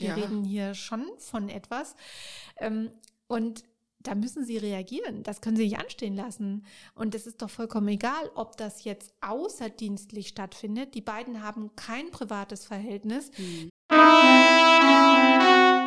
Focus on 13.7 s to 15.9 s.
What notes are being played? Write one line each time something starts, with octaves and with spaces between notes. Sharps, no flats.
D#4 E4
C4
C#4 E4
C4
F#4